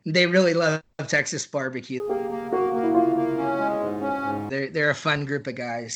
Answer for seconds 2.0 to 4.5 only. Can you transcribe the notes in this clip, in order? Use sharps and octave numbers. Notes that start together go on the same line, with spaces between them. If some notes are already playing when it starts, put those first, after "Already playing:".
Already playing: G#4
A#3 G4
A#3
A#3 F#4
A#3
E4
A#3 F4
A#3
C#4
G#3
G#2
C#4
G#2